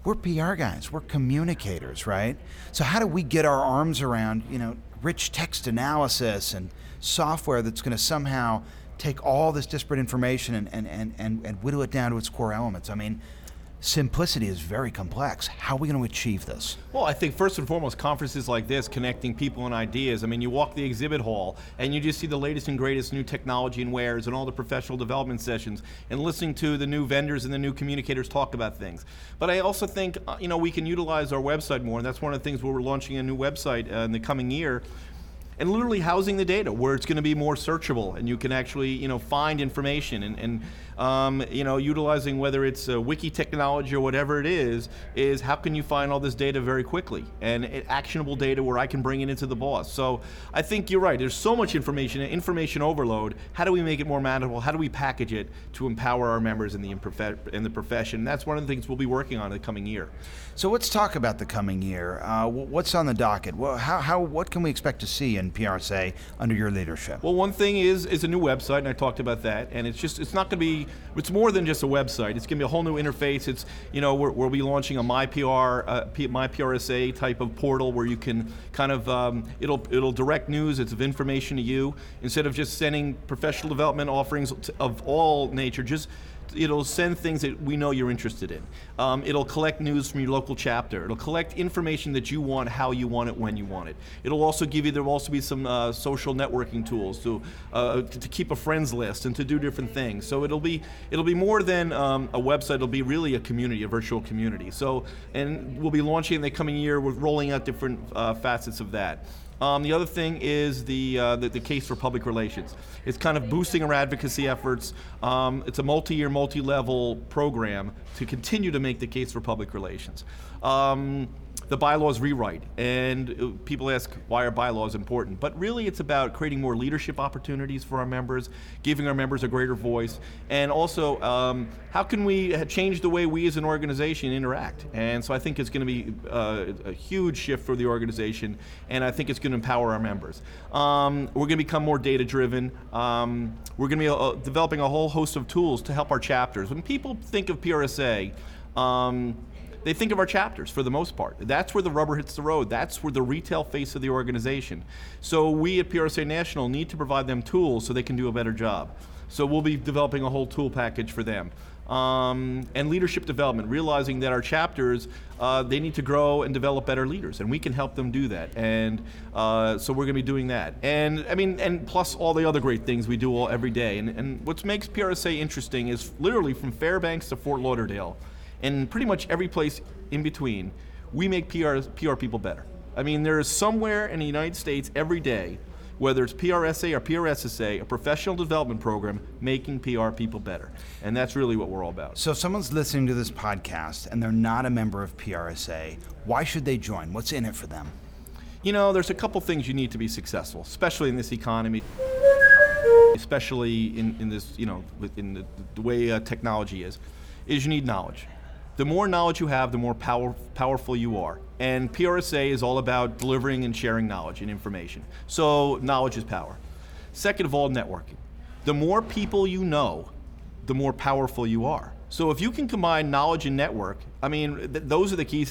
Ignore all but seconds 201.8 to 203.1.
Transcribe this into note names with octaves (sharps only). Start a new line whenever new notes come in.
C5
C#5
G#6
D5
A#4